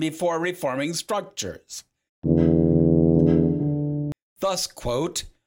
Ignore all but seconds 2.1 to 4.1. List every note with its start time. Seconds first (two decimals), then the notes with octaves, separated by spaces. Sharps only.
2.25 E2 D3
2.71 D3
3.15 D3
3.60 D3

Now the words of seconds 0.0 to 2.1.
before reforming structures.